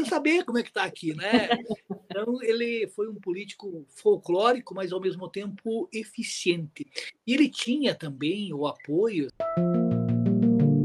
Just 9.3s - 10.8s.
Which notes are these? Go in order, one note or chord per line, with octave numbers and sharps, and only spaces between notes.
E5
F3
A#3
A#2
A#2
G3
A#3
D3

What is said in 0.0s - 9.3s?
saber como é que está aqui, né? Então, ele foi um político folclórico, mas ao mesmo tempo eficiente. E ele tinha também o apoio,